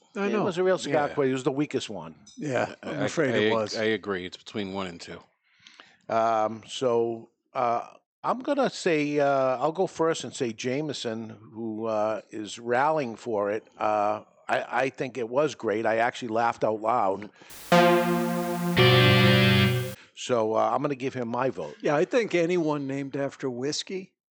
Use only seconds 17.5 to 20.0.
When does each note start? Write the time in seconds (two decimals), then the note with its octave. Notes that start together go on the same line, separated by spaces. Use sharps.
17.72 F3 A#3
18.78 G2 B2 F#4 C5 D5